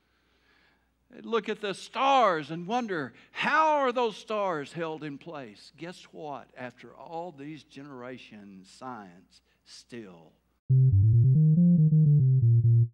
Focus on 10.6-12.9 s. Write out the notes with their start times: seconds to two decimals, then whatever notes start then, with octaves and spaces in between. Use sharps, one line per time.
10.70 C3
10.92 G2
11.02 A2
11.13 A#2
11.24 C3
11.35 D#3
11.57 F3
11.78 D#3
11.91 D#3
12.06 D3
12.20 C3
12.42 A#2
12.64 A#2